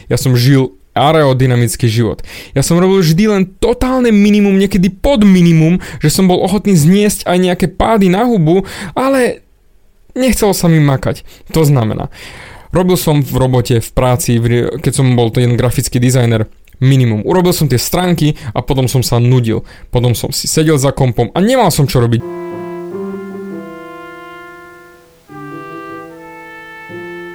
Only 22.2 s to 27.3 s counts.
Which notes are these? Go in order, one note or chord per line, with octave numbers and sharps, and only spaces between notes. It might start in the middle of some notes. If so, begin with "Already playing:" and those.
Already playing: F3 E4
F3
G3 F4
G3
G3 F4
E3
D3 G4
E3
E3
E3
A4
F3